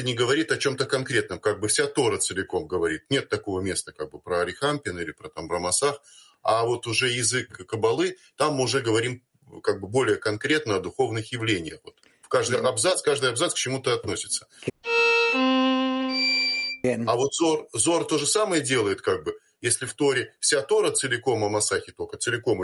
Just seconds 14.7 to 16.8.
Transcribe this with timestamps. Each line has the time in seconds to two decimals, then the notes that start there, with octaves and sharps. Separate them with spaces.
14.86 A#4 E6
15.36 C4
16.12 D7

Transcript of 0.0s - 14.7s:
не говорит о чем-то конкретном, как бы вся Тора целиком говорит. Нет такого места, как бы про Арихампин или про там Брамасах, а вот уже язык Кабалы, там мы уже говорим как бы более конкретно о духовных явлениях. Вот каждый абзац, каждый абзац к чему-то относится.